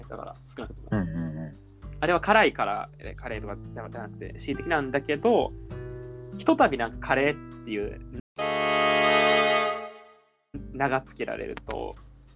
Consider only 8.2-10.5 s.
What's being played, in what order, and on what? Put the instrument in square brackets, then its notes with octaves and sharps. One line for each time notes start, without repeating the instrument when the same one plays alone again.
[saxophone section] D2 A3 G#4 D#5 F5